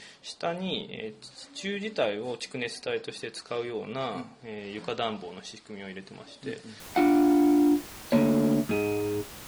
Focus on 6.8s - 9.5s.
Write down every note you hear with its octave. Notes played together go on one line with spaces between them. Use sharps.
D4 F4 F#5
D2 D3 A3 A#3 C#5
G#2 G#3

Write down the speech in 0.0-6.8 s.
下に、えー地中自体を蓄熱体として使うような、えー床暖房の仕組みを入れてまして、